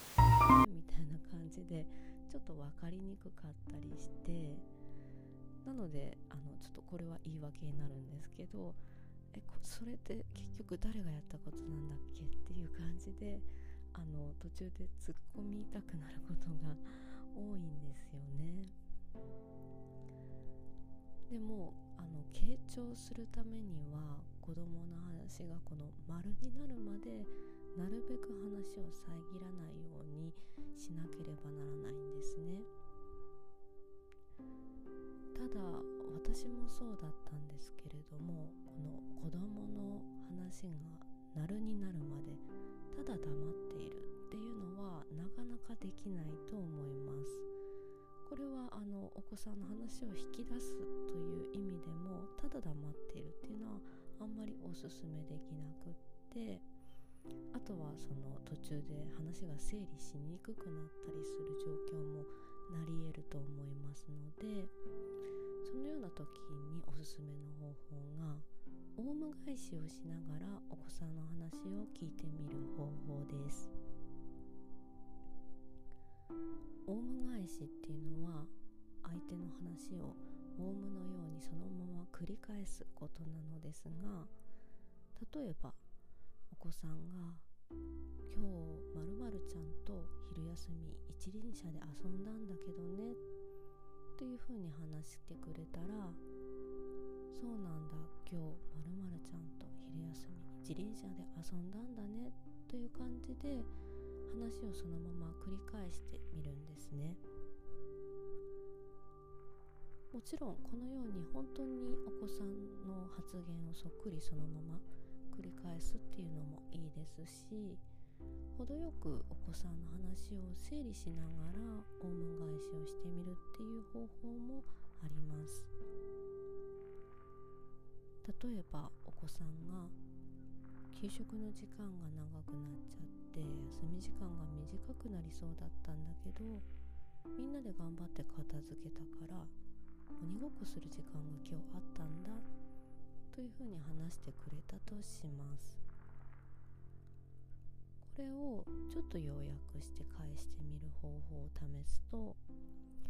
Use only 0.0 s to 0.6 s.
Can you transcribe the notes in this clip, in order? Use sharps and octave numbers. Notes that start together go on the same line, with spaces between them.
A#1 A#5
D6
C4 C6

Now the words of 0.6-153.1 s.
みたいな感じでちょっと分かりにくかったりしてなのであのちょっとこれは言い訳になるんですけどえそれって結局誰がやったことなんだっけ？っていう感じであの途中で突っ込みたくなることが多いんですよね。でもあの傾聴するためには子どもの話がこの丸になるまでなるべく話を遮らないようにしなければならないんですね。ただ私もそうだったんですけれどもこの子どもの話がなるになるまでただ黙っているっていうのはなかなかできないと思います。子さんの話を引き出すという意味でもただ黙っているっていうのはあんまりおすすめできなくってあとはその途中で話が整理しにくくなったりする状況もなり得ると思いますのでそのような時におすすめの方法がオウム返しをしながらお子さんの話を聞いてみる方法です。オウム返しっていうのは相手の話をオウムのようにそのまま繰り返すことなのですが例えばお子さんが「今日まるちゃんと昼休み一輪車で遊んだんだけどね」というふうに話してくれたら「そうなんだ今日まるちゃんと昼休み一輪車で遊んだんだね」という感じで話をそのまま繰り返してみるんですね。もちろんこのように本当にお子さんの発言をそっくりそのまま繰り返すっていうのもいいですし程よくお子さんの話を整理しながらオウム返しをしてみるっていう方法もあります。例えばお子さんが給食の時間が長くなっちゃって休み時間が短くなりそうだったんだけどみんなで頑張って片付けたから鬼ごっこする時間が今日あったんだというふうに話してくれたとします。これをちょっと要約して返してみる方法を試すと